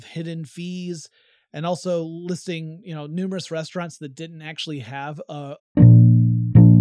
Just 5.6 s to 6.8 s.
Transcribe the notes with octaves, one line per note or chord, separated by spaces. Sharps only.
A#2 F3 A#3 D4
A#2 F3 A#3 D4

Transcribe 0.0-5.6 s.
hidden fees and also listing, you know, numerous restaurants that didn't actually have a,